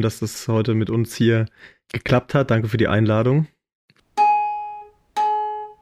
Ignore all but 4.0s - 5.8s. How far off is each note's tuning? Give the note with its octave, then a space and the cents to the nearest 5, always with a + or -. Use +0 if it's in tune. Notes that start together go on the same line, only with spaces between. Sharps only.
G#4 +10
G#4 +35